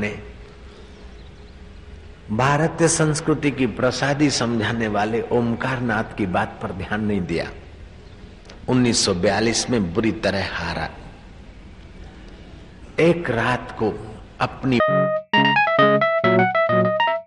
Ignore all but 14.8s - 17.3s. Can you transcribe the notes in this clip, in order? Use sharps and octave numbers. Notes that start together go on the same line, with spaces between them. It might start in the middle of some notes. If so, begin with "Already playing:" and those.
Already playing: D#5
C#3 F#3
C#3 G#3 A#5
A#5
G#5
E5
C#3 G#3 D#5
E5
A#2 F#3 E5
F#5
E5
A#2 F#3 D#5
D#5
A#5
E5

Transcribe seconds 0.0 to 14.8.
ने भारतीय संस्कृति की प्रसादी समझाने वाले ओमकार नाथ की बात पर ध्यान नहीं दिया। 1942 में बुरी तरह हारा। एक रात को अपनी